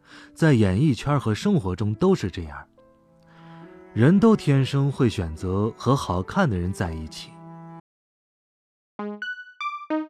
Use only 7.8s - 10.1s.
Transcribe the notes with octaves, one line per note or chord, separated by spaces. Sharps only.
G#3
F#6
D6
D#4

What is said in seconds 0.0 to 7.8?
在演艺圈和生活中都是这样。人都天生会选择和好看的人在一起。